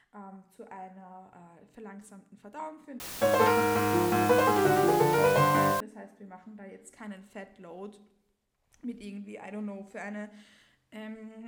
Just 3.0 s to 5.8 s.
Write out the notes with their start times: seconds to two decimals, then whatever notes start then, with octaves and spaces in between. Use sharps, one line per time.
3.21 G#2 C#5
3.34 C5
3.40 G#2 A4
3.46 A#4
3.57 G#2
3.75 G#2
3.93 F3
4.12 G#2
4.29 G#2 B4
4.38 C5
4.47 G#2 G#4
4.56 G4
4.65 D3 F#4
4.76 G4
4.83 F3
4.88 G#4
5.00 D3 A4
5.13 G2 A#4
5.24 B4
5.36 D3 C5
5.54 G2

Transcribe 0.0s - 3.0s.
ähm, zu einer äh, verlangsamten Verdauung führen.